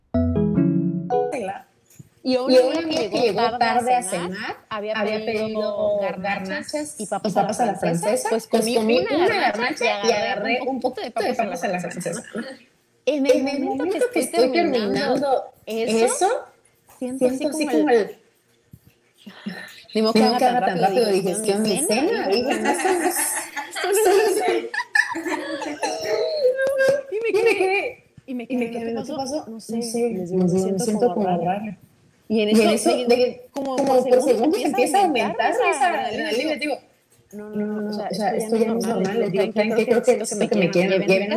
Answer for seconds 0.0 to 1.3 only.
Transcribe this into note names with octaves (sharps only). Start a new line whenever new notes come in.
F2 B3 E5
E3 G#3 G#4
D3 F3 F#3 C#4 E4
G#4 B4 F#5